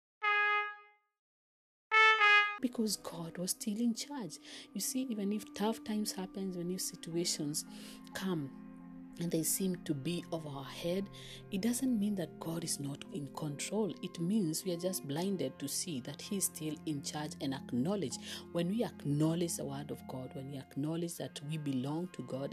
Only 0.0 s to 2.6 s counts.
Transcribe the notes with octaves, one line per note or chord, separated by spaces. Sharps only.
G#4
A4
G#4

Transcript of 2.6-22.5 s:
Because God was still in charge. You see, even if tough times happen, when new situations come, and they seem to be over our head, it doesn't mean that God is not in control. It means we are just blinded to see that He is still in charge and acknowledge. When we acknowledge the Word of God, when we acknowledge that we belong to God